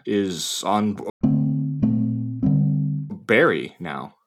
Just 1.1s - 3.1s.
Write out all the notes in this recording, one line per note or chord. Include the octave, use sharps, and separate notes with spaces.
D3 A3 C4
A#2 A3 C4
D3 G3 C4